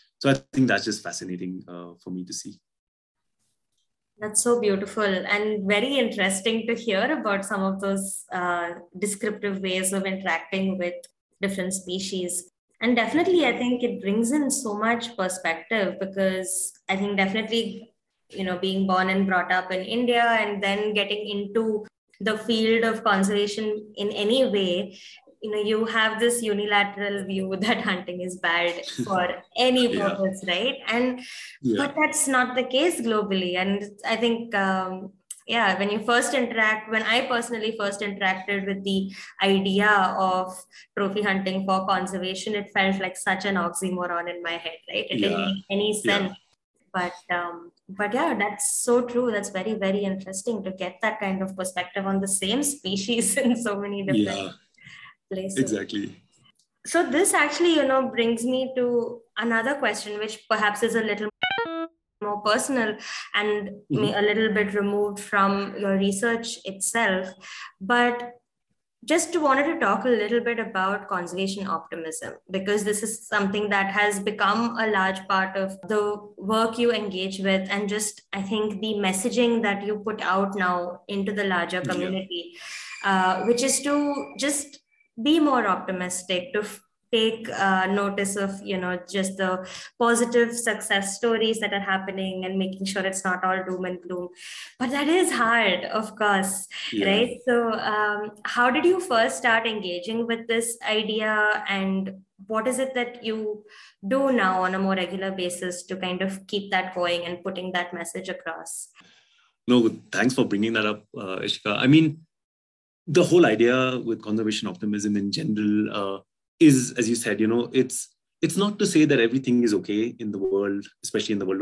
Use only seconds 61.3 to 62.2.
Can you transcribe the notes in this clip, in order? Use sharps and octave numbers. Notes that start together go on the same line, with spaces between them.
F#5
G5
A#4
E4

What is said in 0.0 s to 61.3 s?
So I think that's just fascinating uh, for me to see. That's so beautiful and very interesting to hear about some of those uh, descriptive ways of interacting with different species. And definitely, I think it brings in so much perspective because I think definitely, you know, being born and brought up in India and then getting into the field of conservation in any way you know you have this unilateral view that hunting is bad for any purpose yeah. right? And yeah. but that's not the case globally. And i think um, yeah when you first interact when i personally first interacted with the idea of trophy hunting for conservation it felt like such an oxymoron in my head right? It yeah. didn't make any sense. But um, but yeah that's so true. That's very very interesting to get that kind of perspective on the same species in so many different places. Exactly. So this actually, you know, brings me to another question, which perhaps is a little